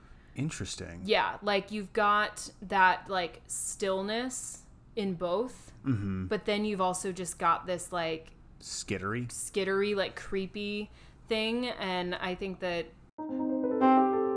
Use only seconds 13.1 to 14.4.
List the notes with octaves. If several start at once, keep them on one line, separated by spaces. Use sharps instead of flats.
D#4
C4
D#4
C5
B4
A4
C4 G4
G4
A4